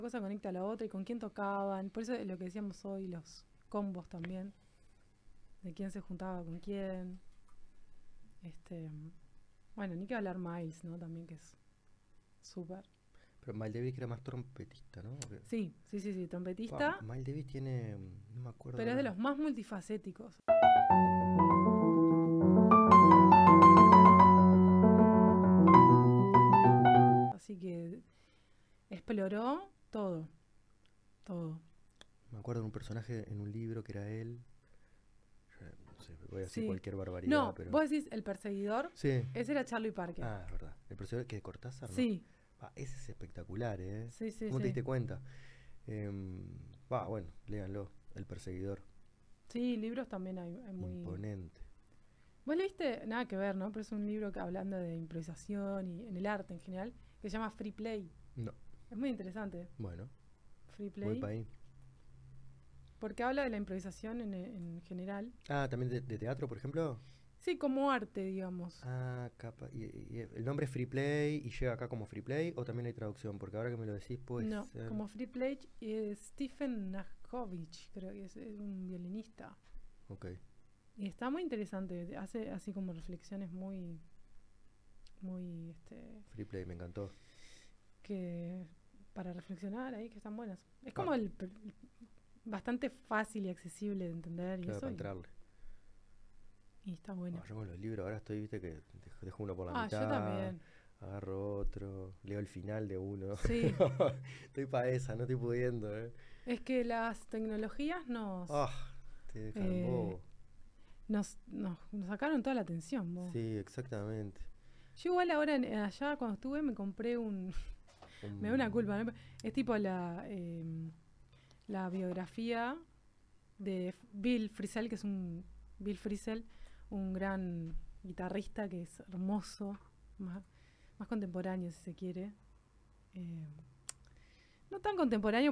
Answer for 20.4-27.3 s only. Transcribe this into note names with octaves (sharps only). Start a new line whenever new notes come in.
E5
F#5
G5
F#2 A5
F#2
F#2
E3 B5
F#2 C6
A3
E3
E3
E3
E3
F#2
A3
A3 D6
F#2 C6
E3
B5
F#2
F#2 A5
E3 C6
F#2 C6
A3 C6
F#2 B5
F#2 C6
F#2 B5
F#2
F#2
F#2
A3
A3
F#2
F#2
F#2
E3
C6
B2 B5
B2
B2
G3
B2 B5
G3 A5
B2 G5
B2
F#5
B2 G5
B2